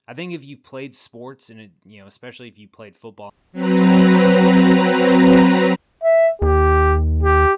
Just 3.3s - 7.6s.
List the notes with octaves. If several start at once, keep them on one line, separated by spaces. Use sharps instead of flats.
F#3 C4 B4 A#5
E5
D#2 G4
G4